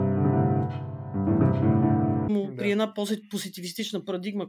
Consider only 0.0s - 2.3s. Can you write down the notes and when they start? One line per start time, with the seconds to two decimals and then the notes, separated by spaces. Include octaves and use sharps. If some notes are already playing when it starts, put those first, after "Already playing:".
Already playing: G2 C3
0.17 D3
0.25 C3
0.33 A2 D3
1.14 G2
1.27 E2 A2
1.41 G2 C3
1.62 A2 D3
1.82 A2 D3